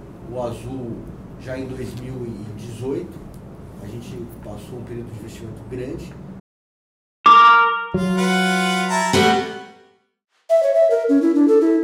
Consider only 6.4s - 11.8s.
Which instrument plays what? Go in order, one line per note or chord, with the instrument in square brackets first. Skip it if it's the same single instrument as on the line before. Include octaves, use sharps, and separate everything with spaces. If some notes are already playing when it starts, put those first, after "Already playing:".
[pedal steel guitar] A#4 [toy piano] D6
[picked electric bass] F#3 [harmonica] F4
[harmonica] F4 B4 F#5
E4 A5 A#5
[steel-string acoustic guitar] G3 A3 B3 [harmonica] F#4 F#5
[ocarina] E5
C#5
E5
A#4
C#4
E4
D4
A4
E4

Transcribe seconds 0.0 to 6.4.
o azul já em 2018. A gente passou um período de investimento grande,